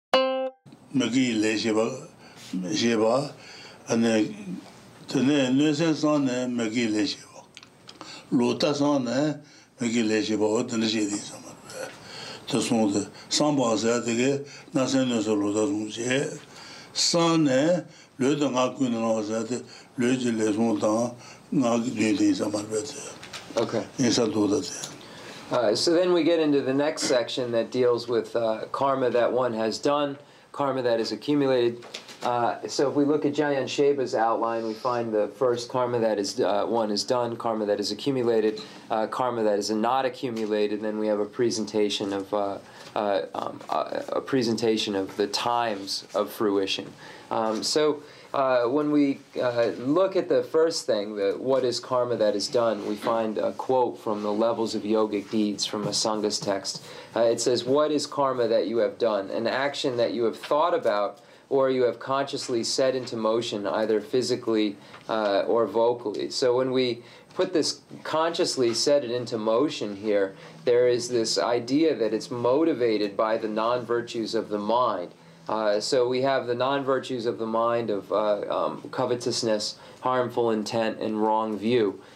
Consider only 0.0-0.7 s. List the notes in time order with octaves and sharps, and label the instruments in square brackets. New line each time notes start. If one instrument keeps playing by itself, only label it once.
[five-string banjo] C4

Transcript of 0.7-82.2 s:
kī lē shē bā, mē shē bā, nē, tē nē, bā. Lō tā sāng nē, mē bā, tē, shē, ngā lē ngā so then we get into the next section that deals with uh, karma that one has done, karma that is accumulated. Uh, so if we look at Jamyang Shepa's outline, we find the first karma that is uh, one is done, karma that is accumulated, uh, karma that is not accumulated. Then we have a presentation of uh, um, a presentation of the times of fruition. Um, so uh, when we uh, look at the first thing, the, what is karma that is done, we find a quote from the Levels of Yogic Deeds from Asanga's text. Uh, it says, What is karma that you have done? An action that you have thought about or you have consciously set into motion, either physically uh, or vocally. So when we put this consciously set it into motion here, there is this idea that it's motivated by the non virtues of the mind. Uh, so we have the non virtues of the mind of uh, um, covetousness, harmful intent, and wrong view.